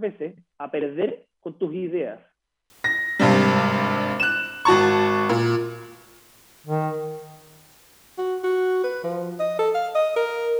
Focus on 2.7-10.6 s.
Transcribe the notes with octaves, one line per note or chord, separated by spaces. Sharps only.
A#6
G#1 G2 C3 G3
F#6 E7
G#1 F#4 A5 C#6
A#2
D#3
F#4
F#4
B4
F3
D#5
A4
F5
D#5
A#4